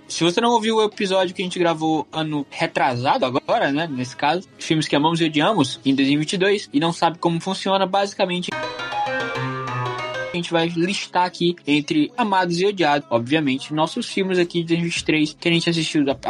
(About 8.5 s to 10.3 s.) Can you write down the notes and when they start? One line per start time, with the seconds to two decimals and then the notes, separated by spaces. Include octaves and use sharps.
8.52 D#4
8.63 B4
8.79 F4
8.92 G#5
9.06 C4
9.20 A#3
9.35 C3
9.67 B2
9.86 F#4
9.98 D#4
10.14 C5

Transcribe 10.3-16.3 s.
a gente vai listar aqui entre amados e odiados, obviamente, nossos filmes aqui de 2023 que a gente assistiu